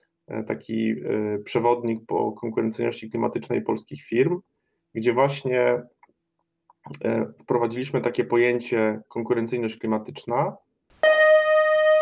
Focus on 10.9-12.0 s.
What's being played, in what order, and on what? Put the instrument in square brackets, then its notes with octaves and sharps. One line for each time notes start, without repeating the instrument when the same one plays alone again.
[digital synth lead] D#5